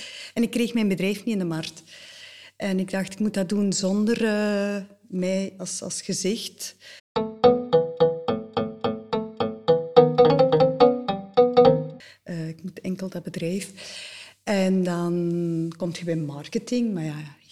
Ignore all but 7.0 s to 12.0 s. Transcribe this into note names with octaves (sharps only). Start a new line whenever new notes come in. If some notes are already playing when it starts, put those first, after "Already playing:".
A3
A2 B3
E3
E3
A2
A2
A2
A3
A2
E3
D#3 B3
B3
D#3
C#4
C4
D#3
C4
B3 C#4
G3
B3
B3
D#3 C4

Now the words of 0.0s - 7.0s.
En ik kreeg mijn bedrijf niet in de markt. En ik dacht, ik moet dat doen zonder uh, mij als, als gezicht.